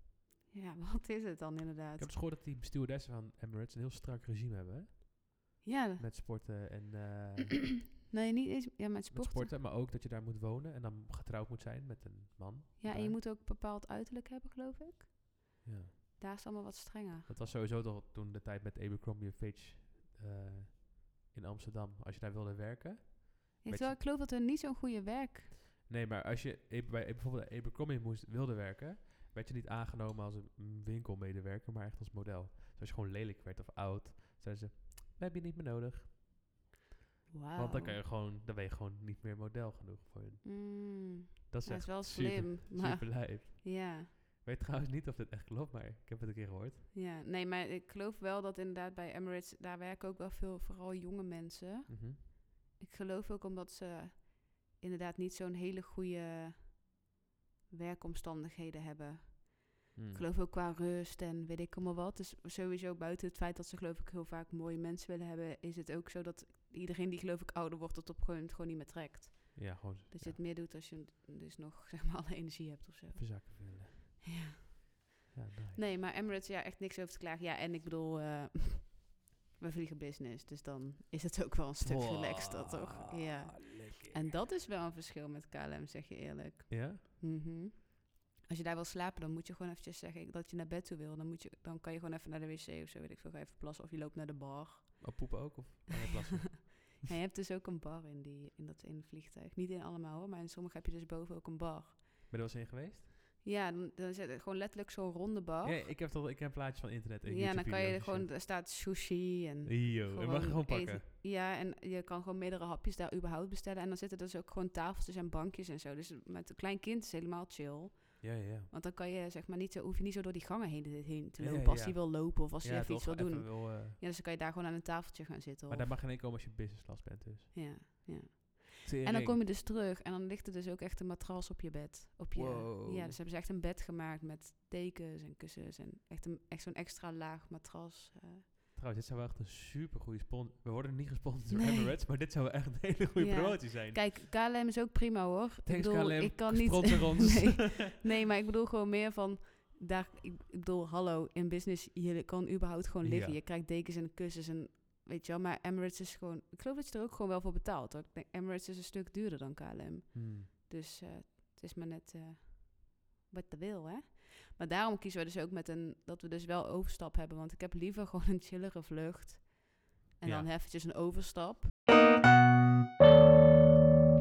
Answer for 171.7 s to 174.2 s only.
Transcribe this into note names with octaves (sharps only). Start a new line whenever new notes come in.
A#3 B3 D#4
B2 F#5
D#2 A4 C#5 D5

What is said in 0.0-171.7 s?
ja, wat is het dan Ik inderdaad? heb dus gehoord dat die stewardessen van Emirates een heel strak regime hebben. Hè? Ja, Met sporten en eh, nee, niet eens. Ja, met met sporten. sporten, maar ook dat je daar moet wonen en dan getrouwd moet zijn met een man. Ja, en je moet ook bepaald uiterlijk hebben, geloof ik. Ja. Daar is het allemaal wat strenger. Dat was sowieso toch toen de tijd met Abercrombie Fitch eh, in Amsterdam. Als je daar wilde werken. Ja, terwijl ik geloof dat er niet zo'n goede werk... Nee, maar als je e- bij bijvoorbeeld Abercrombie moest, wilde werken, werd je niet aangenomen als een winkelmedewerker, maar echt als model. Dus als je gewoon lelijk werd of oud, zeiden ze, we hebben je niet meer nodig. Wauw. Want dan, kan je gewoon, dan ben je gewoon niet meer model genoeg voor hun. Mm, Dat is dat echt is wel super, slim. maar, super lijp. ja. Ik weet trouwens niet of dit echt klopt, maar ik heb het een keer gehoord. Ja, nee, maar ik geloof wel dat inderdaad bij Emirates, daar werken ook wel veel, vooral jonge mensen. Mhm. Ik geloof ook omdat ze inderdaad niet zo'n hele goede werkomstandigheden hebben. Hmm. Ik geloof ook qua rust en weet ik allemaal wat. Dus sowieso buiten het feit dat ze geloof ik heel vaak mooie mensen willen hebben, is het ook zo dat iedereen die geloof ik ouder wordt, dat op gegeven moment gewoon niet meer trekt. Ja, gewoon Dat ja, je het meer doet als je dus nog zeg maar alle energie hebt of zo. verzakken willen. Ja. Ja, nice. Nee, maar Emirates, ja, echt niks over te klagen. Ja, en ik bedoel, eh, we vliegen business, dus dan is het ook wel een stuk Wow, relaxter, toch? Ja. lekker. En dat is wel een verschil met KLM, zeg je eerlijk. Ja? Mhm. Als je daar wil slapen, dan moet je gewoon eventjes zeggen dat je naar bed toe wil. Dan, moet je, dan kan je gewoon even naar de wc of zo, weet ik veel, even plassen. Of je loopt naar de bar. Op poepen ook? Of plassen? Ja, je hebt dus ook een bar in, die, in dat vliegtuig. Niet in allemaal hoor, maar in sommige heb je dus boven ook een bar. Ben je er wel eens in geweest? Ja, dan, dan zit het gewoon letterlijk zo'n ronde bar. Ja, ik heb toch ik heb plaatjes van internet en ja, dan kan je gewoon, er staat sushi en... Yo, en mag je gewoon pakken. eten. Ja, en je kan gewoon meerdere hapjes daar überhaupt bestellen. En dan zitten dus ook gewoon tafeltjes en bankjes en zo. Dus met een klein kind is het helemaal chill. Ja, ja. Want dan kan je zeg maar niet zo, hoef je niet zo door die gangen heen, heen te Ja, lopen ja, als hij wil lopen of als hij ja, even iets wil doen. wil, eh, Ja, dus dan kan je daar gewoon aan een tafeltje gaan zitten. maar of- daar mag geen één komen als je business class bent dus. ja, ja. En dan kom je dus terug en dan ligt er dus ook echt een matras op je bed. Op je, Wow. Ja, dus hebben ze echt een bed gemaakt met dekens en kussens en echt, een, echt zo'n extra laag matras. eh. Trouwens, dit zou wel echt een super goede sponsor. We worden niet gesponsord door. Emirates, maar dit zou wel echt een hele goede Ja. promotie zijn. Kijk, KLM is ook prima hoor. Thanks ik bedoel, KLM, ik kan niet. ons. nee, nee, maar ik bedoel gewoon meer van. Daar, ik, ik bedoel, hallo, in business, je kan überhaupt gewoon liggen. Ja. Je krijgt dekens en kussens en weet je wel. Maar Emirates is gewoon, ik geloof dat je er ook gewoon wel voor betaalt. Hoor. Ik denk, Emirates is een stuk duurder dan KLM. Hmm. Dus eh, het is maar net eh, wat je wil, hè. Maar daarom kiezen we dus ook met een, dat we dus wel overstap hebben. Want ik heb liever gewoon een chillere vlucht. En Ja. dan eventjes een overstap.